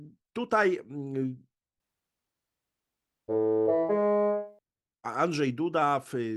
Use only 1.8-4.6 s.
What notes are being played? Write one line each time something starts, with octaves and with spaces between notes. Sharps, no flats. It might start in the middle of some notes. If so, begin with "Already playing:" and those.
A2
E3
G#3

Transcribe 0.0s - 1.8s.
tutaj mm,